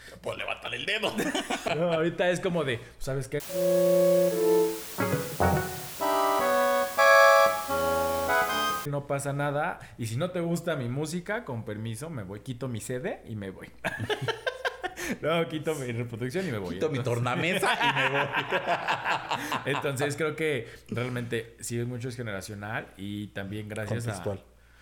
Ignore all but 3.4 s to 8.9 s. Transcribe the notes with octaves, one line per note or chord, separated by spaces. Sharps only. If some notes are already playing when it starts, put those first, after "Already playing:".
F3 C#5
F3 E4 A4
F#3 C#4 G#4
B4
F2 F#3 F#4 A#4
F#4
D4 D#4 G4 E5 B5
B3 C#5
C#5 E5 G#5 D6
E2 C#4
G#4 B4 E5 F#5
D2 C6 D#6 G6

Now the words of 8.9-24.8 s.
No pasa nada. Y si no te gusta mi música, con permiso, me voy, quito mi sede y me voy. no, quito mi reproducción y me voy. Quito mi tornamesa y me voy. Entonces creo que realmente sí es mucho es generacional y también gracias Contextual. a...